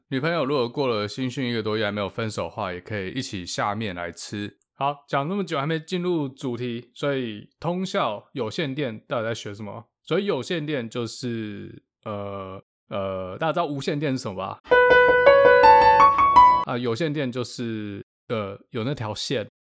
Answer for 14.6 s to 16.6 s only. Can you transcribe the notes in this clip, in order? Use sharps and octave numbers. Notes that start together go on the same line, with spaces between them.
B4
B4
B4
C#5
B4
A5
A5
C#6
C#6
B5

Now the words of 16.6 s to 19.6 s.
啊，有线电就是呃有那条线，